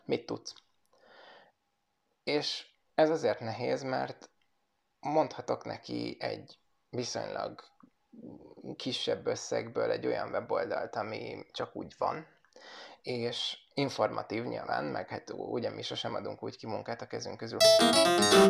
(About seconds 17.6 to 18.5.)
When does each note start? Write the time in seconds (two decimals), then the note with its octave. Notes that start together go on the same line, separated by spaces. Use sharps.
17.61 A4 E5
17.79 E2 A#3
17.93 C#4 E4
18.05 F3
18.18 G#2 A#5
18.31 D#3 E3 F#3 G3 A3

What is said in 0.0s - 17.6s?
Mit tudsz? És ez azért nehéz, mert mondhatok neki egy viszonylag kisebb összegből egy olyan weboldalt, ami csak úgy van, és informatív nyilván, meg hát ugye mi sosem adunk úgy ki munkát a kezünk közül,